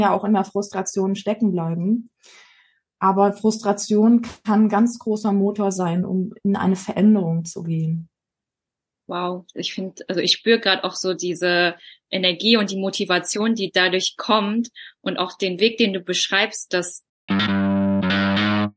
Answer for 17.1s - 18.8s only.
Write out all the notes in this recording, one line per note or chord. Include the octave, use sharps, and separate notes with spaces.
G2
G#2
G2
F#2
G2
G#2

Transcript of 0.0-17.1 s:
ja auch in der Frustration stecken bleiben. Aber Frustration kann ein ganz großer Motor sein, um in eine Veränderung zu gehen. Wow, ich finde, also ich spüre gerade auch so diese Energie und die Motivation, die dadurch kommt und auch den Weg, den du beschreibst, dass